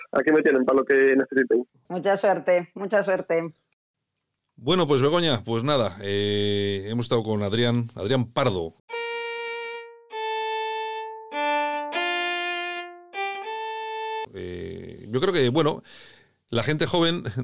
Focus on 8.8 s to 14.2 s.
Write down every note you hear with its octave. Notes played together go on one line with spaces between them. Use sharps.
A#4
A4
D4
F4
G4
A4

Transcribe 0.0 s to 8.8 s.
Aquí me tienen para lo que necesiten. Mucha suerte, mucha suerte. Bueno, pues Begoña, pues nada, eh, hemos estado con Adrián, Adrián Pardo.